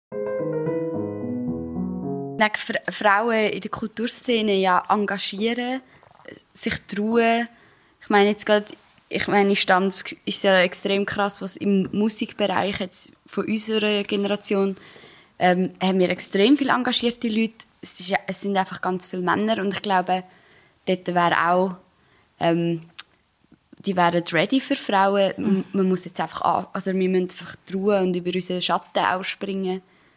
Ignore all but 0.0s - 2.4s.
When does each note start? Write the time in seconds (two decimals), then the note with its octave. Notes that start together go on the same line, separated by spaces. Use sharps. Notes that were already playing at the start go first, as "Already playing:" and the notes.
0.12 G#3 C5
0.26 C5
0.39 D#3 B4
0.53 A#4
0.66 E3 B4
0.94 G#2
1.21 B2
1.47 E2
1.75 F#3
2.03 C#3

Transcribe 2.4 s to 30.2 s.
Frauen in der Kulturszene ja engagieren, sich trauen. Ich meine jetzt gerade, ich meine, ist ja extrem krass, was im Musikbereich jetzt von unserer Generation ähm, haben wir extrem viele engagierte Leute. Es, ist, es sind einfach ganz viele Männer und ich glaube, dort wäre auch ähm, die wären ready für Frauen. M- Man muss jetzt einfach also wir müssen einfach trauen und über unseren Schatten auch springen.